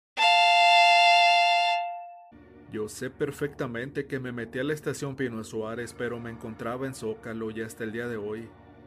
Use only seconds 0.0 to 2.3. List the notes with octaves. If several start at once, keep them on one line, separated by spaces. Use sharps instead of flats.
F5 A5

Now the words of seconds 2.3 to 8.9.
Yo sé perfectamente que me metí a la estación Pino Suárez, pero me encontraba en Zócalo y hasta el día de hoy.